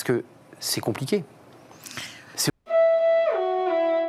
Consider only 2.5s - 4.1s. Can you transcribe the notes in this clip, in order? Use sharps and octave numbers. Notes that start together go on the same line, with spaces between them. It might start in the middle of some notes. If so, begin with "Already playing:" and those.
E5
E5
F#4
E4